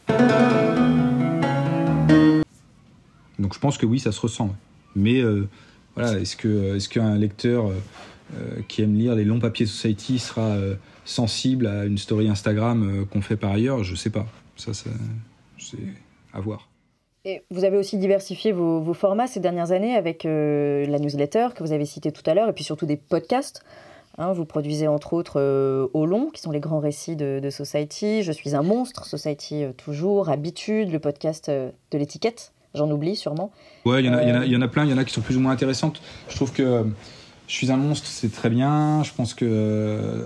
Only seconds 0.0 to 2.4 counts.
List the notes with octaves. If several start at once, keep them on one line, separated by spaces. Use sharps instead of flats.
C#3 A3
B3
C#3 A3
B3
E3 A3
D#2 B3
C#3
E3
C#3 C#4
E3
D#2
D#3 D#4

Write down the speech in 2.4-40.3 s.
Donc je pense que oui, ça se ressent. Mais est-ce qu'un lecteur qui aime lire les longs papiers Society sera sensible à une story Instagram qu'on fait par ailleurs? Je sais pas. Ça, c'est à voir. Et vous avez aussi diversifié vos, formats ces dernières années avec euh, la newsletter que vous avez citée tout à l'heure, et puis surtout des podcasts. Hein, vous produisez entre autres euh, Au long, qui sont les grands récits de, Society, Je suis un monstre, Society euh, toujours, Habitude, le podcast de l'étiquette, j'en oublie sûrement. Ouais, il y, y, en a plein, il y en a qui sont plus ou moins intéressantes. Je trouve que Je suis un monstre, c'est très bien. Je pense que.